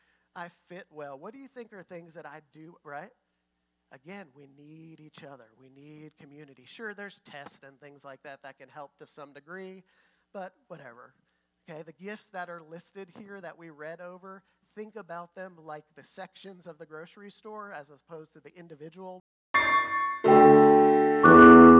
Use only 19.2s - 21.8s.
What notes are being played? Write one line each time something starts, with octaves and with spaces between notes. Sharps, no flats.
C#6 A6 C7
D3 A3 F#4 G5
E2 C#6 D6 F#6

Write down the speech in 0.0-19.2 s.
I fit well? What do you think are things that I do, right? Again, we need each other. We need community. Sure, there's tests and things like that that can help to some degree, but whatever. Okay, the gifts that are listed here that we read over, think about them like the sections of the grocery store as opposed to the individual